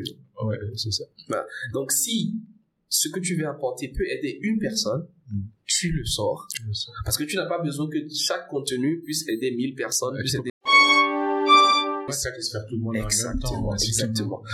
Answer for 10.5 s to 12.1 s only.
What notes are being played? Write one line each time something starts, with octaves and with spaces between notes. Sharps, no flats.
D4 G4 C#6
D6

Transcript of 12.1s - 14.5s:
pas satisfaire tout le monde exactement, en Exactement.